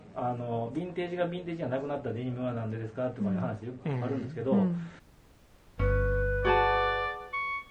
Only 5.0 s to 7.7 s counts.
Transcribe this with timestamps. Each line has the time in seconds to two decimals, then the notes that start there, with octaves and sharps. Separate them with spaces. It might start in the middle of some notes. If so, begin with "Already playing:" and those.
5.79 G1 C#4 B4
6.45 F#4 G#4 D5 A5
7.33 C#6